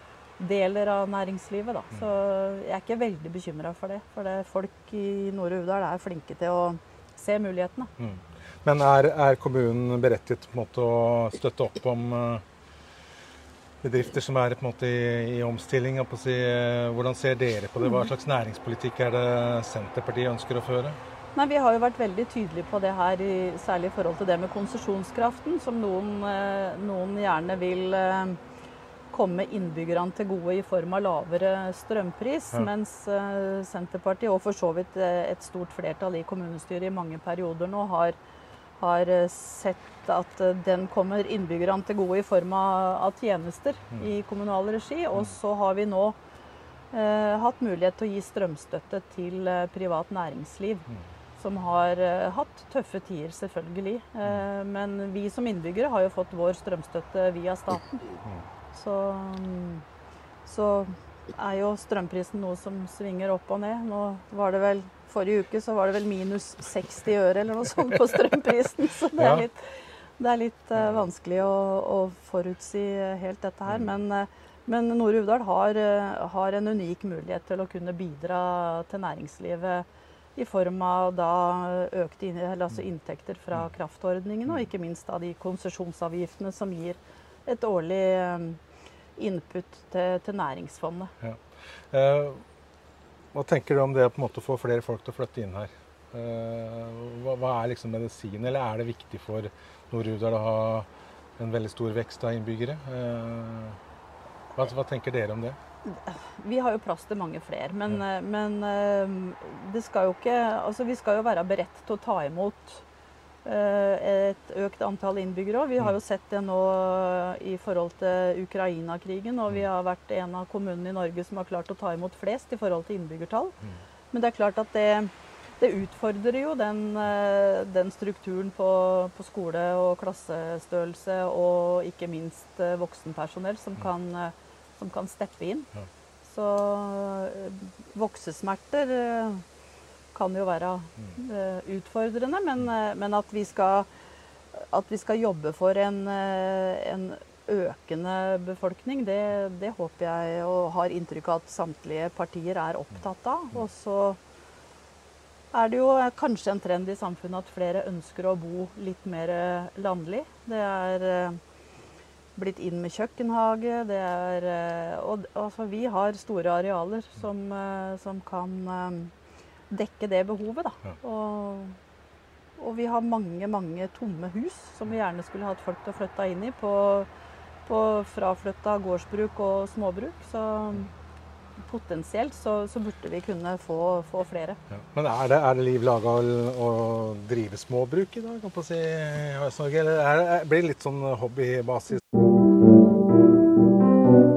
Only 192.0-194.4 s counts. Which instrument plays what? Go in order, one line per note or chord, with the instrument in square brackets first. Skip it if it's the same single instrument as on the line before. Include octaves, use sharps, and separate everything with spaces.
[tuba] A#2 [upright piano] G3
[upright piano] E4
[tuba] A2 [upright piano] G3
[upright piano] G3
[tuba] A#2 [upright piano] E4
[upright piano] E4
[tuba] A#2 [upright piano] G3
[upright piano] C4
[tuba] B2 [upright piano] D4